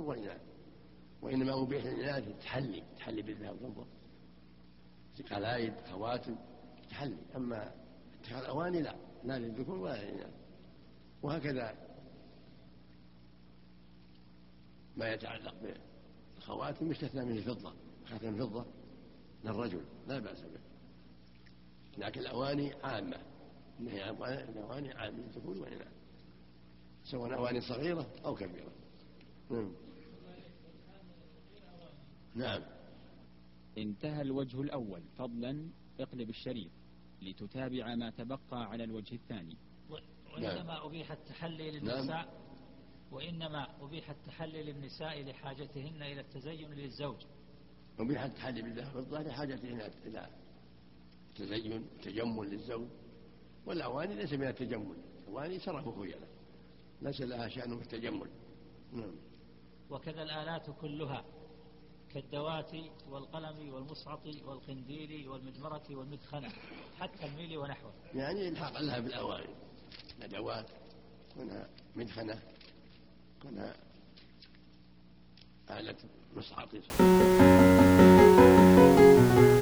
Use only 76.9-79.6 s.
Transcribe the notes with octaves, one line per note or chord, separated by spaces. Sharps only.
F#3
F#3
F#2
F#2
F#2
F#3
F#3 G#4
F#2 B4
F#3
C#3 B4
F#3 G#4
B2
F#4
B2 G#4